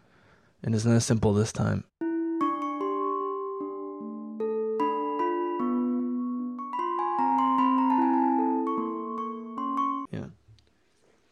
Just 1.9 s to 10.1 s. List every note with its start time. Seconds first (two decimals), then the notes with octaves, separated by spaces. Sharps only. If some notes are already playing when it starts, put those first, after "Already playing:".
2.01 E4
2.41 D4 C#6
2.62 C#6
2.81 G4 C6
3.21 G4
3.61 D4
4.00 A3
4.40 A4
4.80 D4 B5
5.19 F4 B5
5.60 B3 C#6
6.00 B3
6.39 D4
6.59 C#6
6.73 B5
6.79 F4 C6
6.99 G#5
7.19 C4 A#5
7.38 C6
7.58 C4 B5
7.78 A#5
7.90 A5
7.98 E4 G#5
8.13 A5
8.38 A4
8.67 C#6
8.78 A#3 C6
9.18 A#3 C#6
9.57 C#4 C6
9.77 C#6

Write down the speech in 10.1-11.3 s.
Yeah.